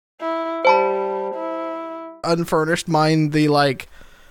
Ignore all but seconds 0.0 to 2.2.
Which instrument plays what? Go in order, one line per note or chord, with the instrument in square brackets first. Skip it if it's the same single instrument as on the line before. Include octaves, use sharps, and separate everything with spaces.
[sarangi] E4
[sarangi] G3 [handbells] C5 A5 B5
[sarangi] E4